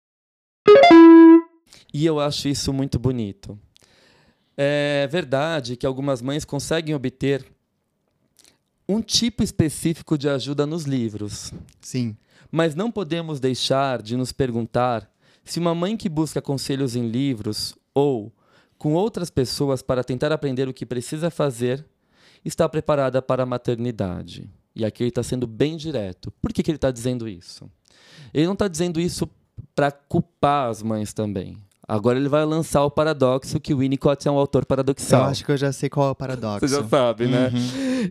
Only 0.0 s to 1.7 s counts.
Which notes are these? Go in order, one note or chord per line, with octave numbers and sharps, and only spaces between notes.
G#4
C#5
F5
E4